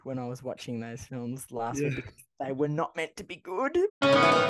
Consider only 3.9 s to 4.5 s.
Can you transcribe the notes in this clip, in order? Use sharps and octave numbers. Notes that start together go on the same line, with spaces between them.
C#3 C#4
D#3 B3
E3
D#3